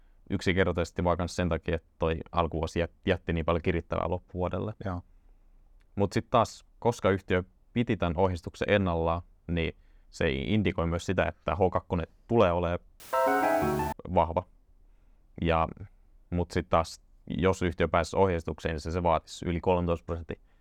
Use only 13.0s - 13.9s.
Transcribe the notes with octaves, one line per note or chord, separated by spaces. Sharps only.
C5 E5 A#5 E6
C#4 G#4 F#5
D#4 E5 G5 G#5
D2 F#4
A5